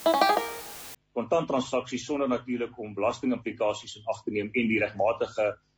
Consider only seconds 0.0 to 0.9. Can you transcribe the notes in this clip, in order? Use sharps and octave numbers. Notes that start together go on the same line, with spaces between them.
E4
C#4
G4
G#4
A#4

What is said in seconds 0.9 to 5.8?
kontant transaksies sonder natuurlik om belastingimplikasies in ag te neem en die regmatige